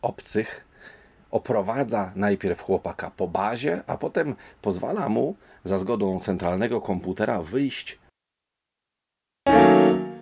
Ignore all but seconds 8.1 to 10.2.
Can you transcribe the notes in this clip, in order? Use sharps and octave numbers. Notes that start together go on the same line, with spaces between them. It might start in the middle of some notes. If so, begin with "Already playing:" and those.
D#3 F#3 A3 A#3 C#4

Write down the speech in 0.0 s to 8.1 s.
obcych, oprowadza najpierw chłopaka po bazie, a potem pozwala mu za zgodą centralnego komputera wyjść